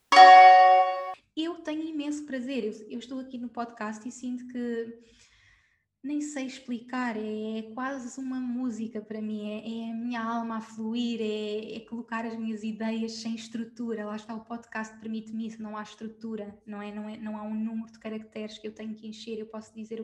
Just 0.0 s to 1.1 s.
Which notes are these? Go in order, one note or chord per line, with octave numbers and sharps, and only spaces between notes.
F#4 C#5